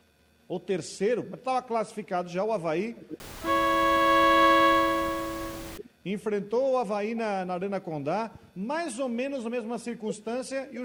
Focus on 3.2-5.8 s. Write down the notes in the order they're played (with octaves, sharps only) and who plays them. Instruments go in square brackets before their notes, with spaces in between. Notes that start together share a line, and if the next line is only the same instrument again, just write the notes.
[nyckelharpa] E4 C#5